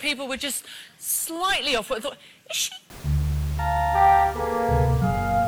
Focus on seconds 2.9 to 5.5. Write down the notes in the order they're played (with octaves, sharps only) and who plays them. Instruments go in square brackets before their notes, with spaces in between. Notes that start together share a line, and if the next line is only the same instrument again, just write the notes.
[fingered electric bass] D2
[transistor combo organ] F5 A5 A#5
[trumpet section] G4
[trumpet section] A#3 [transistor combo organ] G#4 A4 B4
[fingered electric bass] D1 C3
[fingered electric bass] F#1 D#2 F#3 [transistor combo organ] A#2 [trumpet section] G#4 F5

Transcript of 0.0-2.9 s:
people were just slightly off. I thought, is she?